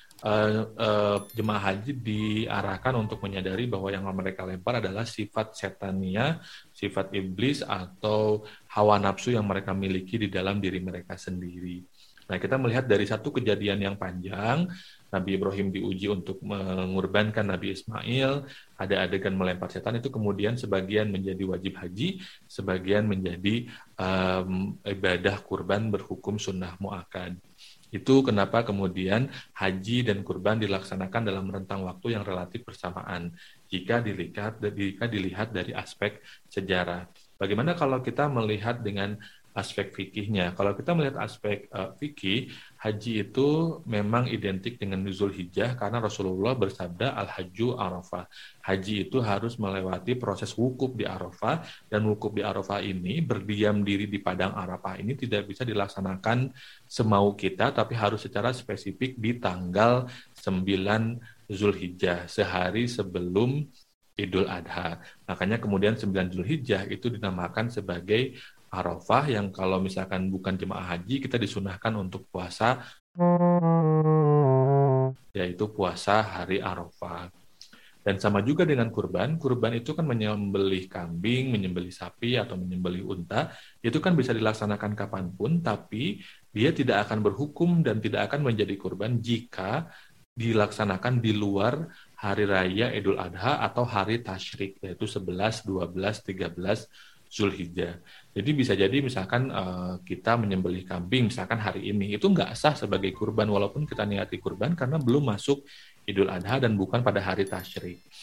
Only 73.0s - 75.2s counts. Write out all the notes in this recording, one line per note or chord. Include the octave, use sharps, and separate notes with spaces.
F3
F3
E3
D#3
D#3
D3
C3
C#3
C3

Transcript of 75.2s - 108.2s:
yaitu puasa hari Arafah. Dan sama juga dengan kurban, kurban itu kan menyembelih kambing, menyembelih sapi, atau menyembelih unta, itu kan bisa dilaksanakan kapan pun, tapi dia tidak akan berhukum dan tidak akan menjadi kurban jika dilaksanakan di luar hari raya Idul Adha atau hari Tashrik, yaitu 11, 12, 13 Zulhijjah. Jadi bisa jadi misalkan uh, kita menyembelih kambing misalkan hari ini itu nggak sah sebagai kurban walaupun kita niati kurban karena belum masuk Idul Adha dan bukan pada hari Tashrik.